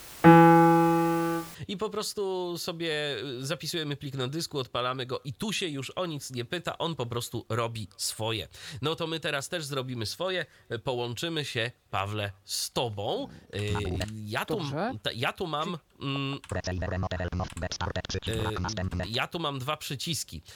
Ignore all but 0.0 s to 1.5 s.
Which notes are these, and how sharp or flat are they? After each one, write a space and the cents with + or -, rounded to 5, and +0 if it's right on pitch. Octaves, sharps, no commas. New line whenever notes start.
E3 +20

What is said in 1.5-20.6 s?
i po prostu sobie y, zapisujemy plik na dysku, odpalamy go i tu się już o nic nie pyta, on po prostu robi swoje. No to my teraz też zrobimy swoje, y, połączymy się, Pawle, z tobą. Y, Ja tu, ja tu mam... Mm, następne. ja tu mam dwa przyciski.